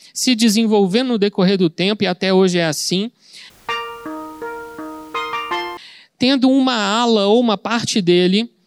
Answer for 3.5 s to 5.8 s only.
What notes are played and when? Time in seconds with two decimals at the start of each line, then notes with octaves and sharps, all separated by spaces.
3.69 A#4 A#5 D6
4.06 D#4
4.42 A#4
4.79 D#4
5.14 A#4 C6 D#6
5.33 A#5 D6
5.51 F4 A5 C6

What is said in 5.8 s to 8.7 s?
tendo uma ala ou uma parte dele